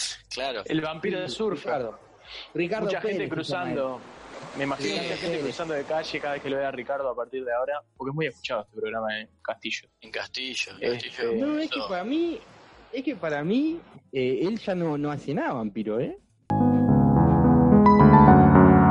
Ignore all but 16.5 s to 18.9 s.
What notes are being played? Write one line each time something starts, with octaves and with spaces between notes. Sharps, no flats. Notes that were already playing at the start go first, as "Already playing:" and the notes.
Already playing: G#1 G#5
B3
C#2
E2
B3
G#3
B5
D2 B5
A5
F#2 F#5
F#2